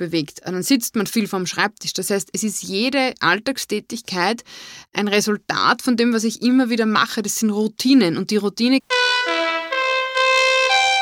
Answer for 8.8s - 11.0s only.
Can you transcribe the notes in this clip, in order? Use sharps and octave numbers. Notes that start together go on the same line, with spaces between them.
B4
E4
C5
C5
G5